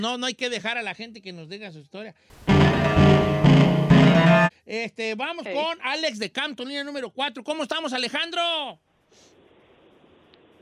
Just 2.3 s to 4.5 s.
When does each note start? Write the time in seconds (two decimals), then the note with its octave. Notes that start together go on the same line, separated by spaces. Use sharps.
2.49 F2 G#2 D3 G3
2.60 A2
2.73 A#2
2.84 G#2
2.96 F2 D3 G3
3.44 D3 F3 G#3 C4
3.90 A2 D3 F3 G#3 C4
4.02 D#3
4.15 E3
4.26 F3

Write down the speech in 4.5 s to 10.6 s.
Este, vamos con Alex de Campton, línea número 4. ¿Cómo estamos, Alejandro?